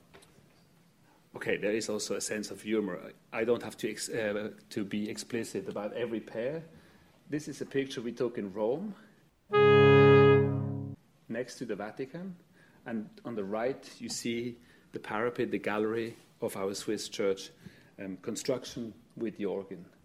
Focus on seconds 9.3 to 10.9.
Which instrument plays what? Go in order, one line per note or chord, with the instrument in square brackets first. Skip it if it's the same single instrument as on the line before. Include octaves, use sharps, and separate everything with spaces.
[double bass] G#2 C#3 [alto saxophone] G#4